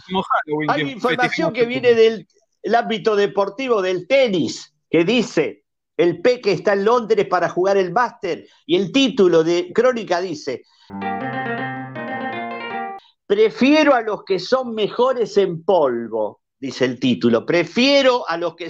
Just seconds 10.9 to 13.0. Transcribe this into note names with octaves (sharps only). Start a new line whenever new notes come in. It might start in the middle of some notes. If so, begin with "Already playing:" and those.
Already playing: G2
A#3 G4
C3 C4
C4
C3
A#3
C3 C4
C3
A#2 D#4
C4
A#2
C4
A#2 F4
A#3 C5
A#4
A#3 G4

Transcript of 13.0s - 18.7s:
prefiero a los que son mejores en polvo, dice el título, prefiero a los que